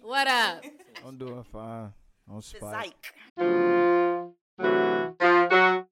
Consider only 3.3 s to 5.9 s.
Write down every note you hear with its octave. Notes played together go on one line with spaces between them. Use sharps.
D2 C#3 F3 F#3 B3 F4
D2 C3 E3 F#3 A3 F#4
F3 F4
F#3 F#4